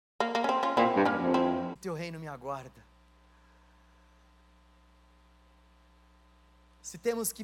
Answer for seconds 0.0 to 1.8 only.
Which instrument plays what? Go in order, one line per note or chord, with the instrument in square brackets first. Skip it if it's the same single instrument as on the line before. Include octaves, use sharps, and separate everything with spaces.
[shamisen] A#3
A#3
C#4
C4
C#4 F4
[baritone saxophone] A#2 [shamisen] C4 E4
[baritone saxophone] G2
[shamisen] A#3 C#4
[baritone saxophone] F2
[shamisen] C4 E4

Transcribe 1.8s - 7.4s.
teu reino me aguarda. Se temos que